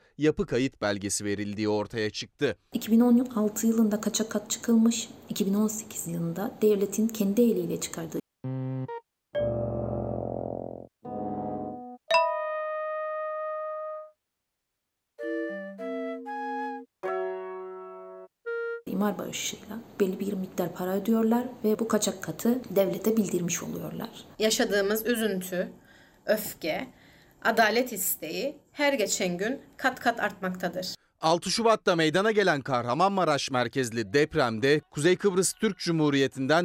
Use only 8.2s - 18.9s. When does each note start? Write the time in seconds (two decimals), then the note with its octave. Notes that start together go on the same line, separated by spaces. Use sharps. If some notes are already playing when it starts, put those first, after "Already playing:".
8.44 C3
8.88 A#4
9.35 F1 C#2 A#2 D5
11.05 D2 G#2 B3
12.11 D#5 E5 B5
15.19 E4 A#4 D5
15.49 G3
15.79 C4 A#4 E5
16.26 G#5
17.03 F#3 C#5 E5
18.46 A#4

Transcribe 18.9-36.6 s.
imar barışıyla belli bir miktar para ödüyorlar ve bu kaçak katı devlete bildirmiş oluyorlar. Yaşadığımız üzüntü, öfke, adalet isteği her geçen gün kat kat artmaktadır. 6 Şubat'ta meydana gelen Kahramanmaraş merkezli depremde Kuzey Kıbrıs Türk Cumhuriyeti'nden